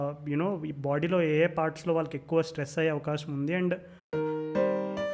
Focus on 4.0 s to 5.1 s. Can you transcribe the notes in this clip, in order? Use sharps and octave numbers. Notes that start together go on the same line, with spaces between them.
D#3 A#4
G3 C4 C5
D5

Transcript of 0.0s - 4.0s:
యూనో బాడీలో ఏ ఏ పార్ట్స్లో వాళ్ళకి ఎక్కువ స్ట్రెస్ అయ్యే అవకాశం ఉంది. అండ్